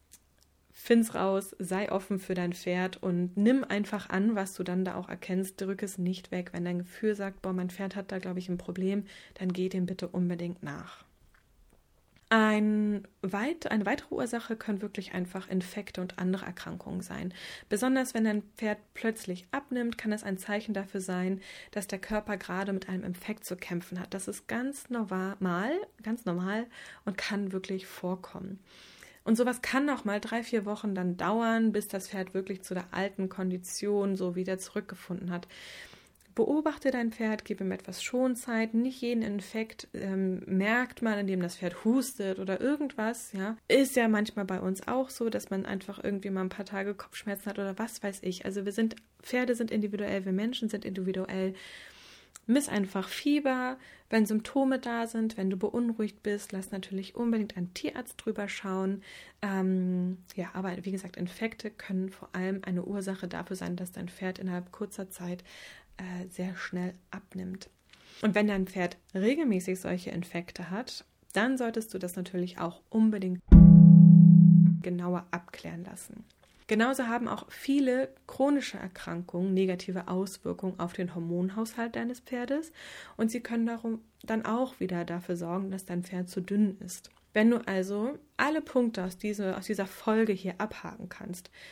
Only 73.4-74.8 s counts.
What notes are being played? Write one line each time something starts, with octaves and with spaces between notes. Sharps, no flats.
E3 G3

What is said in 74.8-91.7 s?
genauer abklären lassen. Genauso haben auch viele chronische Erkrankungen negative Auswirkungen auf den Hormonhaushalt deines Pferdes und sie können darum dann auch wieder dafür sorgen, dass dein Pferd zu dünn ist. Wenn du also alle Punkte aus, diese, aus dieser Folge hier abhaken kannst